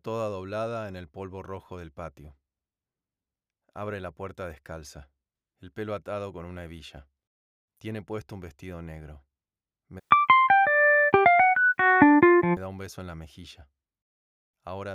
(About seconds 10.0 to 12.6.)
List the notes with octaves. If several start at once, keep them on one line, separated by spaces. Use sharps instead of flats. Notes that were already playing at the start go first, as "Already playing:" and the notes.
D6
C6
G5
D5
G4
F5
F#5
F#6
F#4
D4
F4
F3